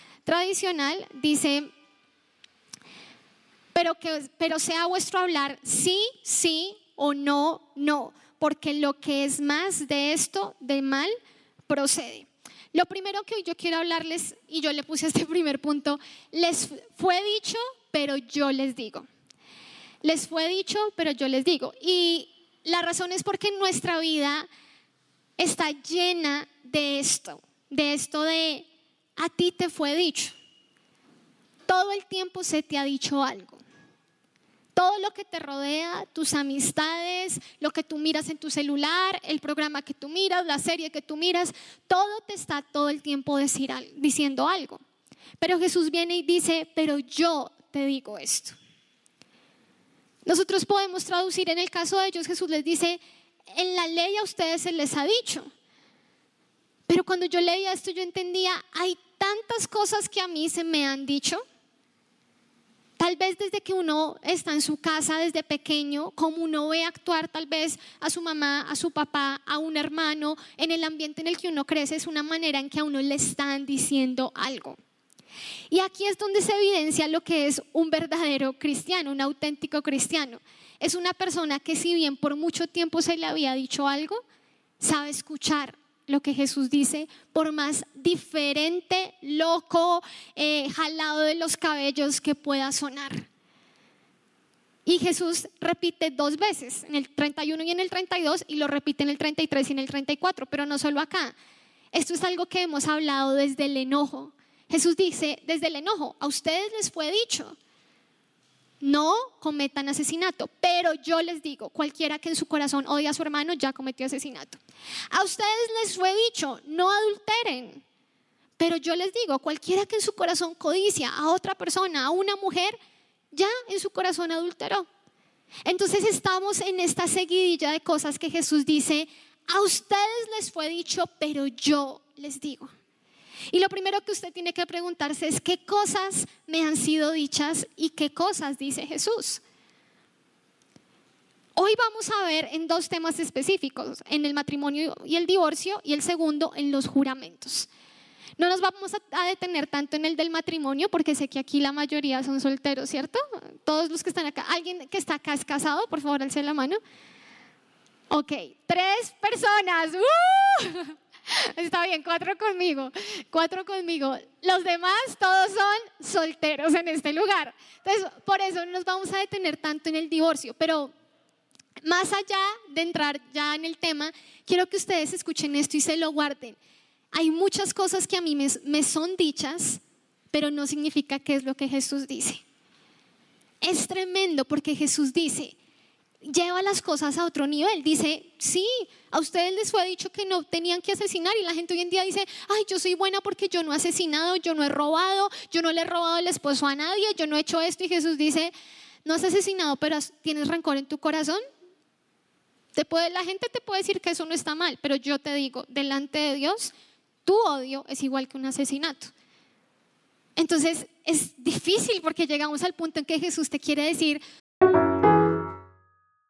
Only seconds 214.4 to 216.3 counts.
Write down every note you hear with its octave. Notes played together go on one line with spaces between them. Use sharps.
F#4
F#2 E4
E3 G#4